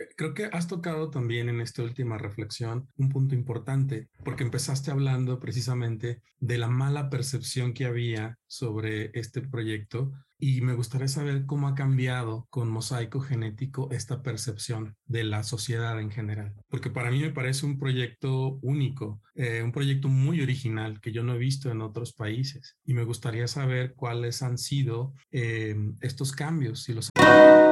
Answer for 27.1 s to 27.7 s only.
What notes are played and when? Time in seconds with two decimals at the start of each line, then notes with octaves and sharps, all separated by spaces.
27.16 B4
27.19 F#4
27.22 D#4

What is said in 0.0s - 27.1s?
Creo que has tocado también en esta última reflexión un punto importante, porque empezaste hablando precisamente de la mala percepción que había sobre este proyecto y me gustaría saber cómo ha cambiado con mosaico genético esta percepción de la sociedad en general, porque para mí me parece un proyecto único, eh, un proyecto muy original que yo no he visto en otros países y me gustaría saber cuáles han sido eh, estos cambios, si los